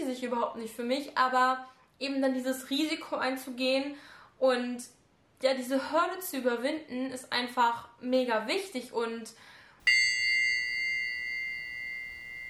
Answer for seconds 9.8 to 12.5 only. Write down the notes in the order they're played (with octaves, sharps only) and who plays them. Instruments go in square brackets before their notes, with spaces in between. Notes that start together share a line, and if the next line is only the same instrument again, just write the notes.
[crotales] B6 C7 F7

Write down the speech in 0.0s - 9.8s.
die sich überhaupt nicht für mich, aber eben dann dieses Risiko einzugehen und ja, diese Hürde zu überwinden, ist einfach mega wichtig und